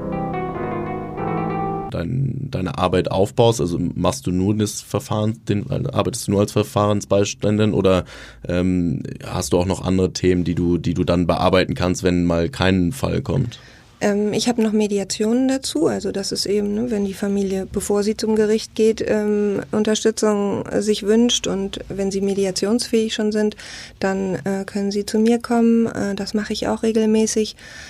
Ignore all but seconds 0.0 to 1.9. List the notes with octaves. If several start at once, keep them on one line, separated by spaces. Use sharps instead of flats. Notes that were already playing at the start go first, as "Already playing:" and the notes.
Already playing: C2 C3 E3 G#3
G4
F#4
G#2 D#3 G#3 B3 F4
F#4
F4
F#4
G#2 E3 A3 G4
F#4
G4
G4